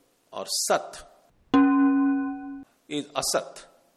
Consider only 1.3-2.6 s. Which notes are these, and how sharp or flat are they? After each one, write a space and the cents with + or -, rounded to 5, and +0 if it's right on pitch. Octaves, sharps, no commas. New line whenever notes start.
C#4 -5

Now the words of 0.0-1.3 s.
or sat